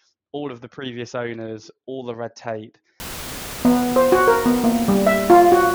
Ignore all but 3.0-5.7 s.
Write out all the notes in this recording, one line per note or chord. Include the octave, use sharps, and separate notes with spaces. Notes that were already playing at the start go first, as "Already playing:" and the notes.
B3
C5
F#4
A#4
B3
A#3
G3
E5
F4
F#4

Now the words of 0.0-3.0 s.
all of the previous owners, all the red tape,